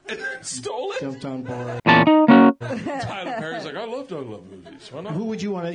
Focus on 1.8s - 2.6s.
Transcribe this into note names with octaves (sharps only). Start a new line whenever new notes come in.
E2 A#2 C#4 A5
D#4
A#3 C#4 F#4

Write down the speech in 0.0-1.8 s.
Stole it. Jumped on board.